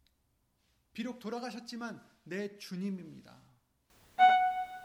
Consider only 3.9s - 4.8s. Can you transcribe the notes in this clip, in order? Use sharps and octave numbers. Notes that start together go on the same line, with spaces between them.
F#5